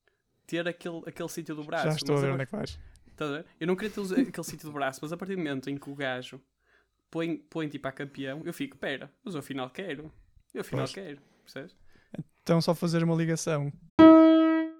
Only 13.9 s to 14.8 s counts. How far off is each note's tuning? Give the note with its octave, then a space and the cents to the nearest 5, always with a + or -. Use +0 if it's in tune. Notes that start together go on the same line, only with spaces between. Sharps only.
E4 -45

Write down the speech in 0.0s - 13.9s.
ter aquele, aquele sítio do braço. Já estou a ver eu- onde é que vais. Eu não queria ter aquele sítio do braço, mas a partir do momento em que o gajo põe, põe tipo a campeão, eu fico, pera, mas eu afinal quero. Eu afinal Pois. quero, percebes? Então, só fazer uma ligação